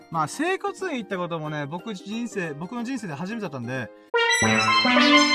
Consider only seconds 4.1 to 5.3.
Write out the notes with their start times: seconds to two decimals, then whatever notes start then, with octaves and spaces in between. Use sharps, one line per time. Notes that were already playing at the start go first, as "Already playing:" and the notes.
4.14 A#4
4.29 B6
4.42 A2
4.56 E6
4.68 C6
4.85 B3
4.96 D4
5.12 C6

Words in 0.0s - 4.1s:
まあ、整骨院行ったこともね、僕人生、僕の人生で初めてだったんで、